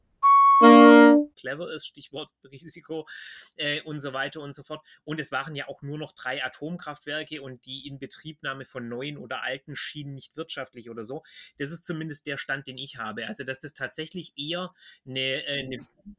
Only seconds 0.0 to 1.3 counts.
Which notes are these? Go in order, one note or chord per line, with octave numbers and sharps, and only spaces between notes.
C#6
A#3 D4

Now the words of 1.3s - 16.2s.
clever ist, Stichwort Risiko äh, und so weiter und so fort. Und es waren ja auch nur noch drei Atomkraftwerke und die Inbetriebnahme von neuen oder alten schienen nicht wirtschaftlich oder so. Das ist zumindest der Stand, den ich habe. Also dass das tatsächlich eher eine, äh, eine